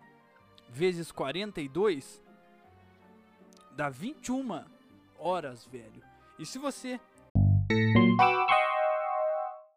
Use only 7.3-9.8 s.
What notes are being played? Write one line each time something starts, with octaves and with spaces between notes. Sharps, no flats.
G1
A2 A4 A5 A#6 B6 C#7
A#2 F#3 C6
F#4 B4 F#5 G5 D6 E6
D#5 F#5 G5 C6 C#6 E6